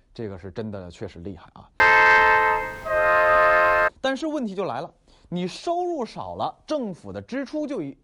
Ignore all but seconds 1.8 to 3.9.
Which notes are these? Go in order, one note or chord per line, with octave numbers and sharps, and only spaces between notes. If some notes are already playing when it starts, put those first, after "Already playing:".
Already playing: D#4 A4 C5
F4 A4 C5 D#5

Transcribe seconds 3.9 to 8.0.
但是问题就来了，你收入少了，政府的支出就